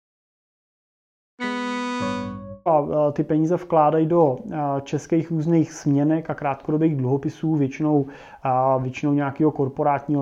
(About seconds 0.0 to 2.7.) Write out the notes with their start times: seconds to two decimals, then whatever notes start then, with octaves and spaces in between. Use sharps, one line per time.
1.40 G#3 B3 B6 C#7
2.00 A1 G2 C#5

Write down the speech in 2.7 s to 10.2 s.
a ty peníze vkládají do českých různých směnek a krátkodobých dluhopisů, většinou, většinou nějakého korporátního